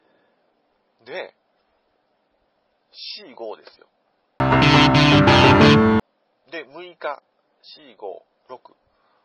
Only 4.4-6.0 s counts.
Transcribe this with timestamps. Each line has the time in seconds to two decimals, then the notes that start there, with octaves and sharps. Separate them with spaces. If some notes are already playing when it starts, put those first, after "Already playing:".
Already playing: C2 C3
4.51 C2 C3
4.62 D3
4.74 C2 C3
4.94 D3
5.12 G2 G3
5.27 F2 C3 F3
5.44 G2 G3
5.60 A2 D3 A3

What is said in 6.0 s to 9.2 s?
で、6日、C5、6。